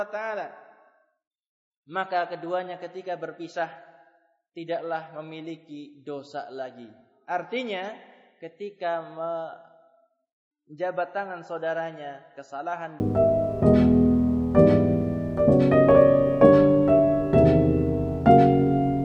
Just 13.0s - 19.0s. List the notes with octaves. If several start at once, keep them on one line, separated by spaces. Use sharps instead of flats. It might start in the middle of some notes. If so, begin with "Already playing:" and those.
Already playing: G#2 D#3 G3 B3
E5
E2 B2 G#3 B3 D#5
G#2 E3 G3 B3 D5
D5
C#3 F#3 B3 C#5
D#5
C#5
D5
F#2 D3 G3 C#5
E5
E2 C3 D#3 E5
C#3 F#3 A#3 F5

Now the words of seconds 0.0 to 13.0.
taala. Maka keduanya ketika berpisah tidaklah memiliki dosa lagi. Artinya ketika menjabat tangan saudaranya, kesalahan